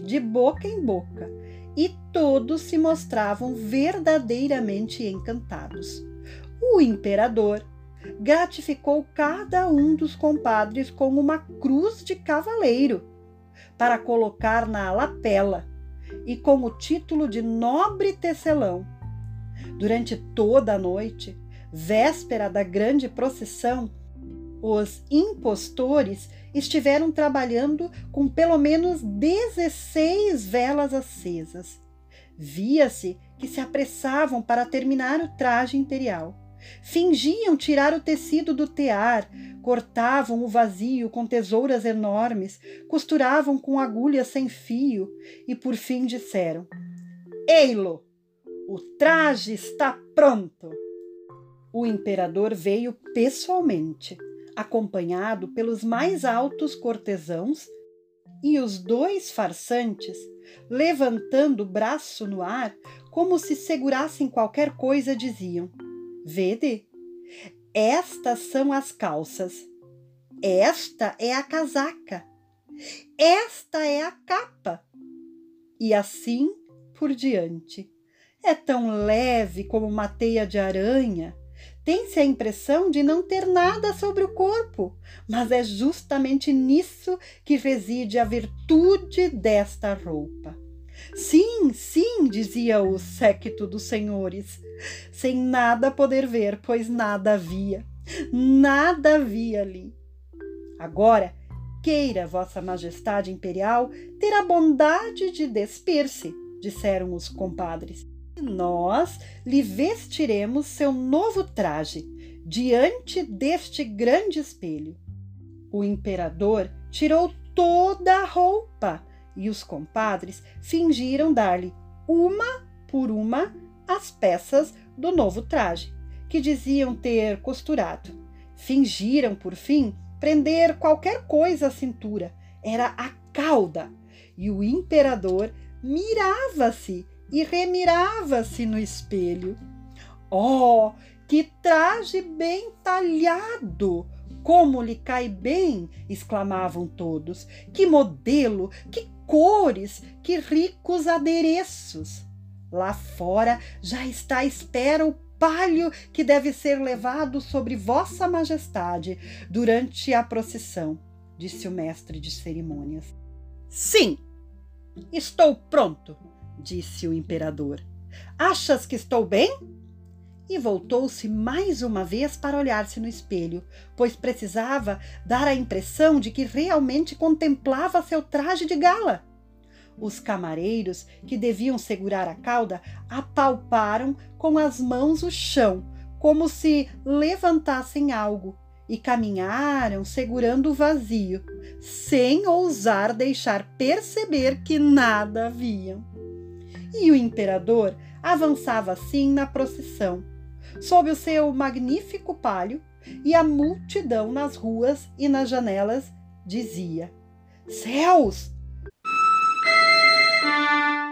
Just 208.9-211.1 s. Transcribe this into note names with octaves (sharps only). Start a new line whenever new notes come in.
E6
E5 C7
D4